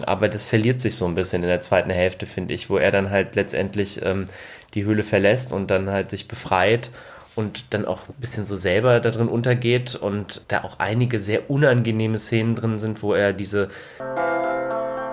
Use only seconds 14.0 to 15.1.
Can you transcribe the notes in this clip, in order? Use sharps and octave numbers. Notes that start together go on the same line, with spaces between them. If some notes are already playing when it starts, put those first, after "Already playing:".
Already playing: C3 A3 G5
E3 F5
C3
A3
G5